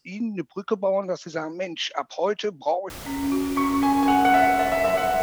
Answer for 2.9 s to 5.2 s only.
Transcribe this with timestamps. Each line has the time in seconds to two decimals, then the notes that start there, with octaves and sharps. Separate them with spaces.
3.06 C#4
3.32 F#4
3.56 C#4 C#6
3.82 C#4 G#5
4.03 G#5
4.08 G#4 F#5
4.25 F#5
4.34 C#5 E5
4.59 C#5 E5
4.72 E5
4.84 F#3 E5
4.97 F#5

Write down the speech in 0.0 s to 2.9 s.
Ihnen eine Brücke bauen, dass Sie sagen, Mensch, ab heute brauche